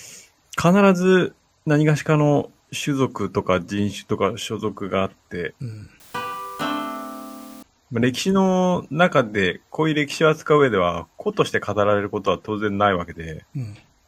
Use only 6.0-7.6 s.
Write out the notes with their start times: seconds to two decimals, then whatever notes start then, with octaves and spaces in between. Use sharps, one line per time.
6.14 G4 B4
6.59 A3 C4 D4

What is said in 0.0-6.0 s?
必ず何がしかの種族とか人種とか所属があって、う